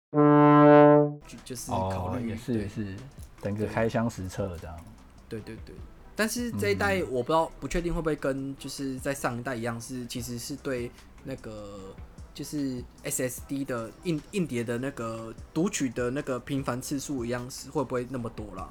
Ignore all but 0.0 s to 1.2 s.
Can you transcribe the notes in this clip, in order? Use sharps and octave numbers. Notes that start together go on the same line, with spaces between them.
D3